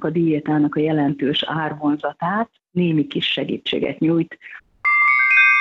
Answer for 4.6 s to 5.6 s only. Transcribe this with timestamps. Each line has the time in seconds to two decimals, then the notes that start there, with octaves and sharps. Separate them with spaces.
4.85 D6 C7
5.02 D6
5.08 C#7
5.19 G6
5.31 D#7
5.37 G6